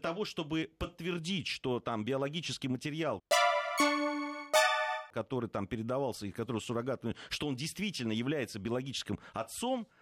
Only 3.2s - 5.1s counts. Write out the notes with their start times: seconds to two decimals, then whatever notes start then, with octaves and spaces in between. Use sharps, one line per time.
3.31 D5 E5 F5 B5 D6
3.78 D4 C#6 C#7
4.54 D#5 F#5 A5 D6 A6